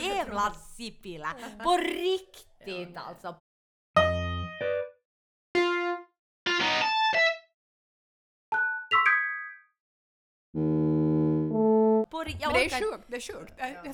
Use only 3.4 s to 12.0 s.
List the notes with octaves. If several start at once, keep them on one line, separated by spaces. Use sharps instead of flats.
F2 D#5
B4 D5
F4
F4
B3 D#4
A5
E5
A5 F#6
C6 C#6 E6 B6 F7
D#6 G6 G#6 B6 C#7 D7
D#2
A3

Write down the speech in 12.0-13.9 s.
På ri- jag Men det orkar är sjukt, det är sjukt, det är, det är